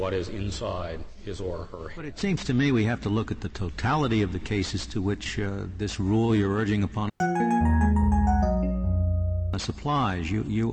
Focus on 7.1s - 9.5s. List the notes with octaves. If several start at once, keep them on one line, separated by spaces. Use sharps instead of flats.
F3 F#5
G#5
A#3
G#5
D#2 A#5
G#3 G#5
A#5
A#1
G#5
A#1
F#5
F#3 D#5
C#4
F2